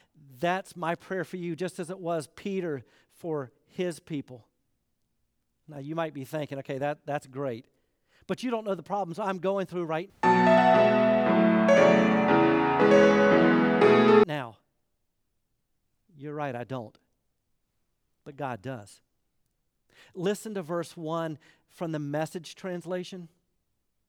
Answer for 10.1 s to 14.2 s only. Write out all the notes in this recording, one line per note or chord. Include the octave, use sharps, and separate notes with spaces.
B2 F#3 B3 A5
E5
F#5
B2 G#3 B3 E5
A2 F#3 A3
C#5
E2 C#3 F#3 A3 D5
E2 C#3 E3
E2 C#3 G#3 B4
C#5
B4
F#2 E3 G#3 B3
B2 A3 G#4
A4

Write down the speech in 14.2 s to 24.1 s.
now. You're right, I don't. But God does. Listen to verse 1 from the message translation.